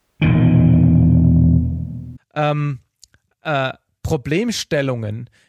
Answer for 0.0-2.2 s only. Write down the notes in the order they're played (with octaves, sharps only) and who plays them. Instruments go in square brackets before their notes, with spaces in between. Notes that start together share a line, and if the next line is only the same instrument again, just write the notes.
[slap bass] E1 A#2 D#3